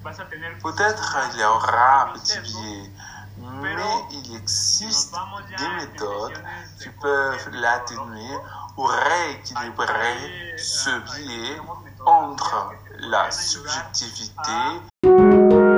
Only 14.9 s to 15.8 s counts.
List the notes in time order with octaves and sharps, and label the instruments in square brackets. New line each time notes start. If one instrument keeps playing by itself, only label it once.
[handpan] F#4
G#3
F#4
A#4